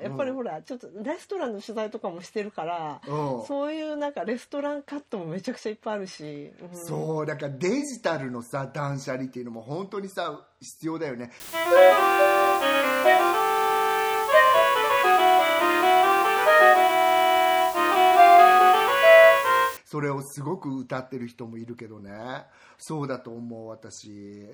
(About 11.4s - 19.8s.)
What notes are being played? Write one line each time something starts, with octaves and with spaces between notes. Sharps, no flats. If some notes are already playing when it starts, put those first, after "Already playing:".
E4
F4
C5
E4 F#4 C#5
G#4
F4 G4
D5
C#4 D#4
C#4
C4 D4
E4 F#4 D#5
F4 G4
G4 A4
C#5
C5 D5 D#5
B4 C#5 E5
A4 B4
D5
B4 C#5
F#4 G#4
E4 F#4
D4 E4
D#4 F4
E4 F#4
F4 G4
G4 A4
B4
G#4 A#4 D#5
F#4 G#4
E4 F#4
E4 F#4
D#4 F4
G4
E4 F#4
F#4
F4 G4 F5
F#4 G#4
F#4 G#4
G4 A4
B4 C#5
E5
A#4 C5